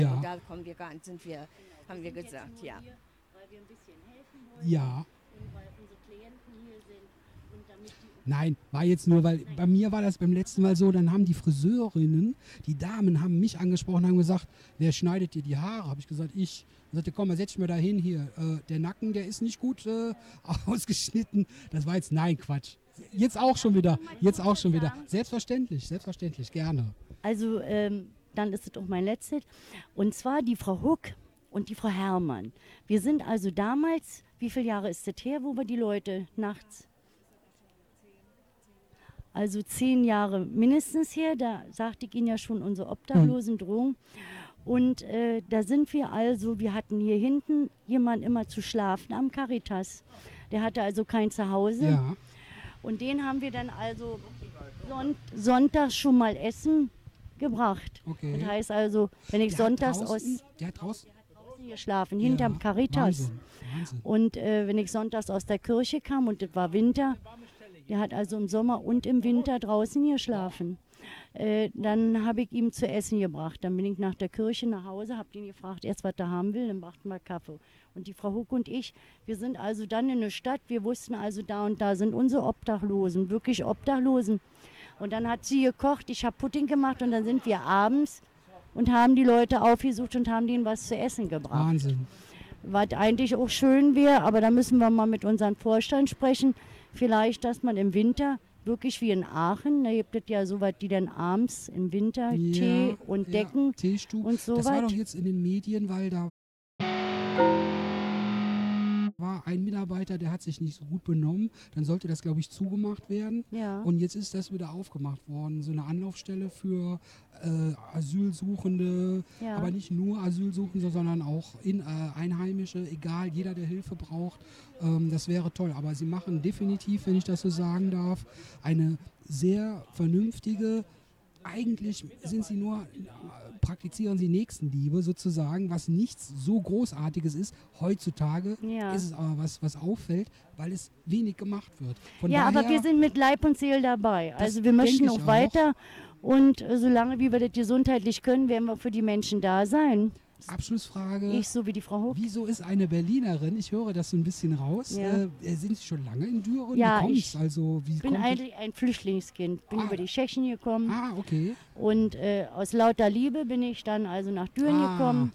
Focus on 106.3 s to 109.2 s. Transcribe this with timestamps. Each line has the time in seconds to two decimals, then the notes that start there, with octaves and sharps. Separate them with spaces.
106.81 G#3 F#4
107.36 E4 C5 F#5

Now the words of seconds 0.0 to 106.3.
ja. Und da kommen wir gar nicht, sind wir, haben wir gesagt, ja. weil wir ein bisschen helfen wollen Ja, und weil unsere Klienten hier sind und damit Nein, war jetzt nur, weil bei mir war das beim letzten Mal so, dann haben die Friseurinnen, die Damen haben mich angesprochen, haben gesagt, wer schneidet dir die Haare? Habe ich gesagt, ich. Dann sagte, komm mal, setz dich mal da hin hier. Äh, der Nacken, der ist nicht gut äh, ausgeschnitten. Das war jetzt, nein, Quatsch. Jetzt auch schon wieder, jetzt auch schon wieder. Selbstverständlich, selbstverständlich, gerne. Also ähm, dann ist es auch mein letztes. Und zwar die Frau Huck und die Frau Herrmann. Wir sind also damals, wie viele Jahre ist das her, wo wir die Leute nachts also zehn Jahre mindestens her. Da sagte ich Ihnen ja schon unsere Obdachlosendrohung. Und äh, da sind wir also, wir hatten hier hinten jemanden immer zu schlafen am Caritas. Der hatte also kein Zuhause. Ja, Und den haben wir dann also son sonntags schon mal essen gebracht. Okay. Das heißt also, wenn ich der sonntags draußen, aus Der hat draußen. draußen hier schlafen, hinterm Ja, Caritas. Wahnsinn, Wahnsinn. Und äh, wenn ich sonntags aus der Kirche kam und es war Winter, der hat also im Sommer und im Winter draußen geschlafen. Äh, dann habe ich ihm zu essen gebracht. Dann bin ich nach der Kirche nach Hause, habe ihn gefragt, erst was er haben will, dann brachten wir Kaffee. Und die Frau Huck und ich, wir sind also dann in der Stadt, wir wussten also da und da sind unsere Obdachlosen, wirklich Obdachlosen. Und dann hat sie gekocht, ich habe Pudding gemacht und dann sind wir abends und haben die Leute aufgesucht und haben denen was zu essen gebracht Wahnsinn. was eigentlich auch schön wäre, aber da müssen wir mal mit unserem Vorstand sprechen. Vielleicht, dass man im Winter wirklich wie in Aachen, da gibt es ja so was, die dann abends im Winter Tee und Decken ja, und so Das war doch jetzt in den Medien, weil da